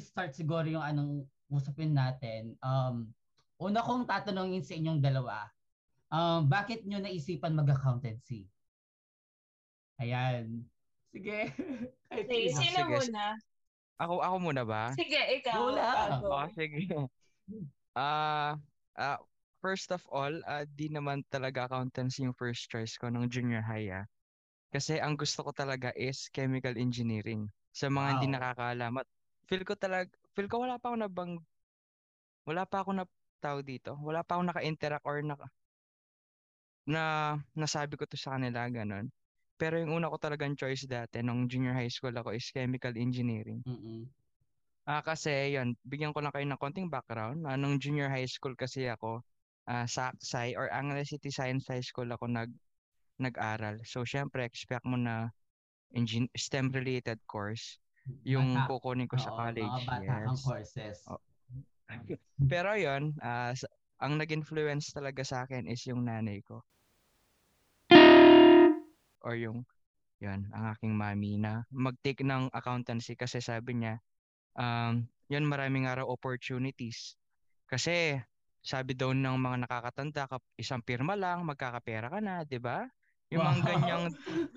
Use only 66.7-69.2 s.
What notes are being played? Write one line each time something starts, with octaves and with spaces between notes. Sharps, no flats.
D#4 F4